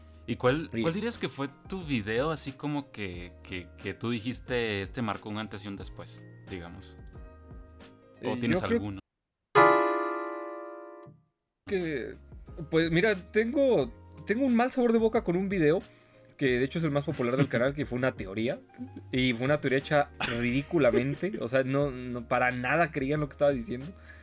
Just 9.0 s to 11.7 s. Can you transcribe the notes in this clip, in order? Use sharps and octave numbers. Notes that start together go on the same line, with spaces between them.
D4 E4 F4 G#4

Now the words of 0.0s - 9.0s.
¿Y cuál, cuál dirías que fue tu video así como que, que, que tú dijiste este marcó un antes y un después, digamos? ¿O Eh, tienes yo creo alguno?